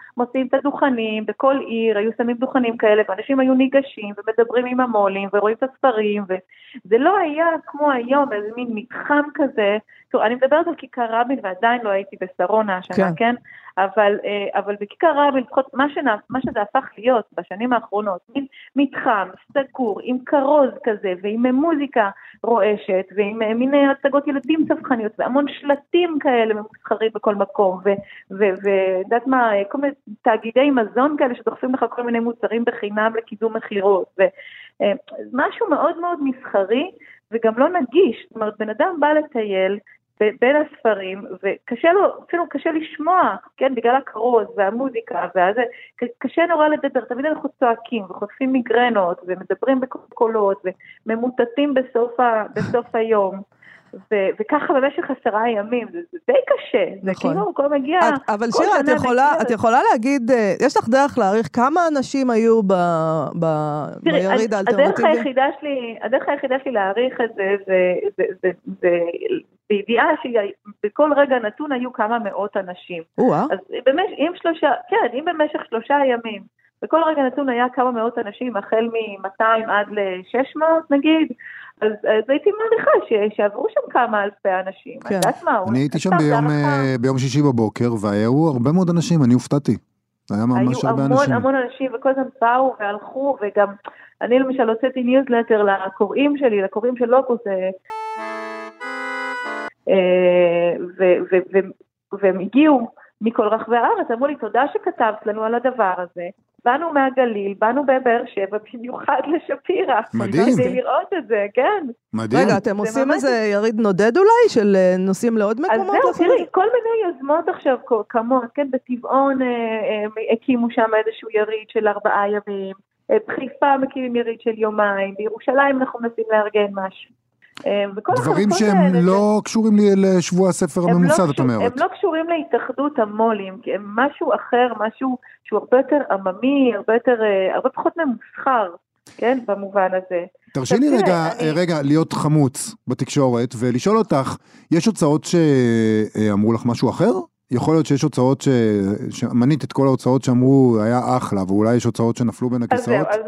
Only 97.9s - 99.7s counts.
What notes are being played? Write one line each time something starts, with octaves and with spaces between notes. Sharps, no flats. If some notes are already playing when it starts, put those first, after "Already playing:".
Already playing: A4 A5
A3 E4 G#4
C4 G#4 B4 B5
A3 D4 F4 G#4